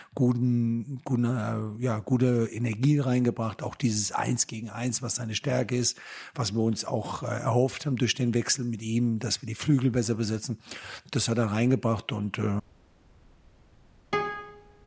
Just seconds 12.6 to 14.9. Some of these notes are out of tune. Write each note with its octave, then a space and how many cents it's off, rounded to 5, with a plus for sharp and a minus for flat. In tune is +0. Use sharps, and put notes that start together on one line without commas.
G#4 -10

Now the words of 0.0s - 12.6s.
guten, guten, äh, ja, gute Energie reingebracht. Auch dieses Eins gegen Eins, was seine Stärke ist, was wir uns auch äh, erhofft haben durch den Wechsel mit ihm, dass wir die Flügel besser besetzen. Das hat er reingebracht und äh,